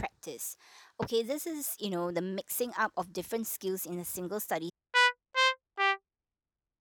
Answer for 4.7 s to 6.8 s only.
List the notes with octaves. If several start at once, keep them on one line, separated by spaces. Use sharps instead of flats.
B4
C5
G4